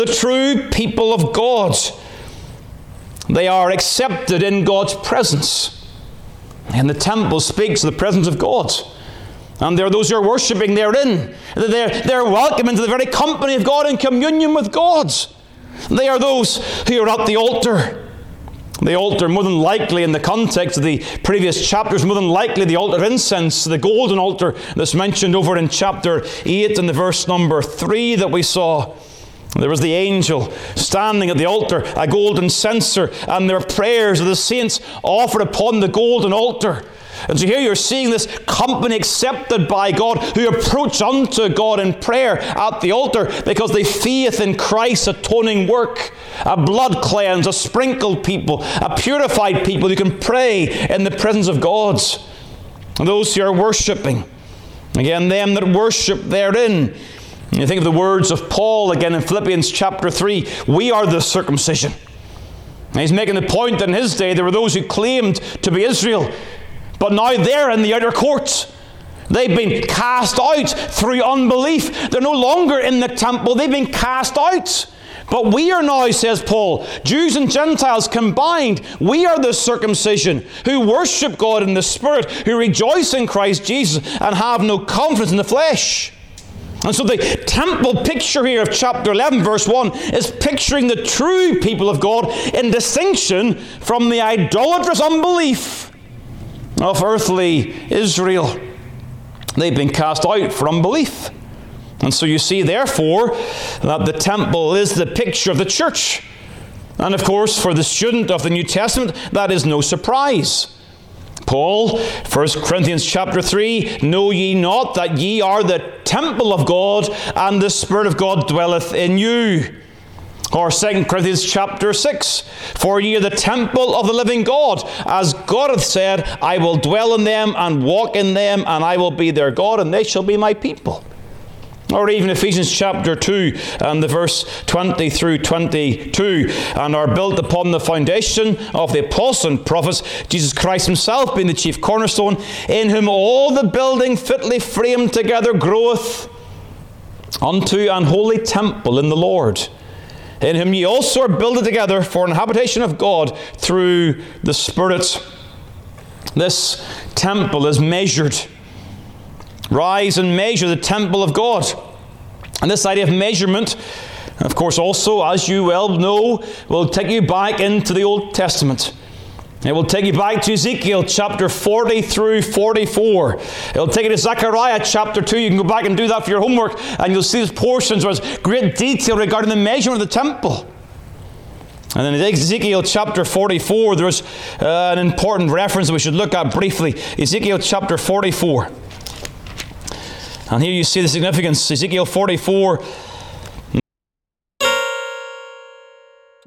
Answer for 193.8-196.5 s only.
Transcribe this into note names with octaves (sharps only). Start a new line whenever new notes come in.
A#4 C5 C#5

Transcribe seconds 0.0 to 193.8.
true people of God. They are accepted in God's presence. And the temple speaks of the presence of God. And there are those who are worshipping therein. They're, they're welcome into the very company of God in communion with God. They are those who are at the altar. The altar, more than likely, in the context of the previous chapters, more than likely the altar of incense, the golden altar that's mentioned over in chapter 8 and the verse number 3 that we saw. There was the angel standing at the altar, a golden censer, and there were prayers of the saints offered upon the golden altar. And so here you're seeing this company accepted by God who approach unto God in prayer at the altar because they faith in Christ's atoning work. A blood cleansed, a sprinkled people, a purified people who can pray in the presence of God. And those who are worshipping. Again, them that worship therein. You think of the words of Paul again in Philippians chapter 3 we are the circumcision. And he's making the point that in his day there were those who claimed to be Israel but now they're in the outer courts. They've been cast out through unbelief. They're no longer in the temple, they've been cast out. But we are now, says Paul, Jews and Gentiles combined, we are the circumcision who worship God in the Spirit, who rejoice in Christ Jesus, and have no confidence in the flesh. And so the temple picture here of chapter 11, verse 1, is picturing the true people of God in distinction from the idolatrous unbelief of earthly Israel. They've been cast out for unbelief. And so you see, therefore, that the temple is the picture of the church. And of course, for the student of the New Testament, that is no surprise. Paul, 1 Corinthians chapter 3, Know ye not that ye are the temple of God, and the Spirit of God dwelleth in you? Or 2 Corinthians chapter 6 For ye are the temple of the living God. As God hath said, I will dwell in them and walk in them, and I will be their God, and they shall be my people. Or even Ephesians chapter 2 and the verse 20 through 22, and are built upon the foundation of the apostles and prophets, Jesus Christ himself being the chief cornerstone, in whom all the building fitly framed together groweth unto an holy temple in the Lord in whom ye also are builded together for an habitation of God through the Spirit. This temple is measured. Rise and measure the temple of God. And this idea of measurement, of course, also, as you well know, will take you back into the Old Testament. It will take you back to Ezekiel chapter 40 through 44. It'll take you to Zechariah chapter 2. You can go back and do that for your homework, and you'll see these portions with great detail regarding the measurement of the temple. And then in Ezekiel chapter 44, there's uh, an important reference we should look at briefly. Ezekiel chapter 44. And here you see the significance. Ezekiel 44 in